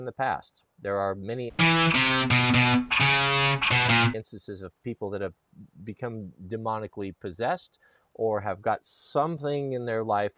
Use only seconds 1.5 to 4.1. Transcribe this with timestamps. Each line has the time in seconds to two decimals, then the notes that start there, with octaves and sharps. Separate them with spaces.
1.60 E3
1.95 C3
2.31 B2
2.54 B2
3.01 C#3
3.71 B2
3.89 A#2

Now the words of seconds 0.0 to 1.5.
the past. There are many